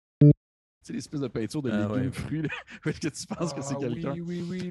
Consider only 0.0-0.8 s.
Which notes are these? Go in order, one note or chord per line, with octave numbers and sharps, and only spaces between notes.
D3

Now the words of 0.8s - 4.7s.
Tu sais, les espèces de peintures de Ah légumes, ouais. fruits, là, où est-ce que tu penses que c'est Ah, quelqu'un? Oui, oui, oui.